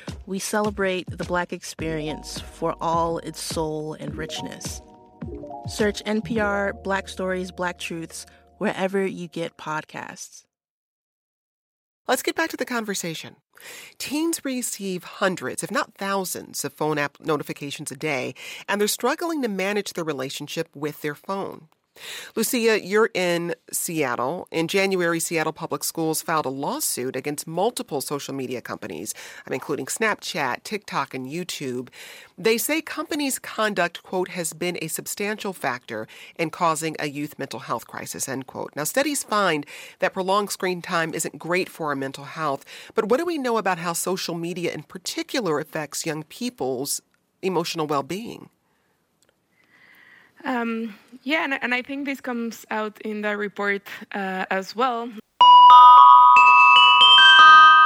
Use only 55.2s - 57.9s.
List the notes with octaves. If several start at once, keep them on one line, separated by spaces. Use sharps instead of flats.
B5
D#6
C#6
E7
F#7
G7
G6
D#6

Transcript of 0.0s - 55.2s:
we celebrate the Black experience for all its soul and richness. Search NPR Black Stories, Black Truths wherever you get podcasts. Let's get back to the conversation. Teens receive hundreds, if not thousands, of phone app notifications a day, and they're struggling to manage their relationship with their phone. Lucia, you're in Seattle. In January, Seattle Public Schools filed a lawsuit against multiple social media companies, including Snapchat, TikTok, and YouTube. They say companies' conduct, quote, has been a substantial factor in causing a youth mental health crisis, end quote. Now, studies find that prolonged screen time isn't great for our mental health, but what do we know about how social media in particular affects young people's emotional well being? Um, yeah, and, and, I think this comes out in the report uh, as well.